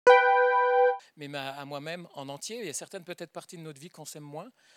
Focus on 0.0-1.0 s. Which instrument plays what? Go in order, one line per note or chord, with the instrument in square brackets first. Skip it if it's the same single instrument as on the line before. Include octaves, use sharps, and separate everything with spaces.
[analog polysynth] B4 G5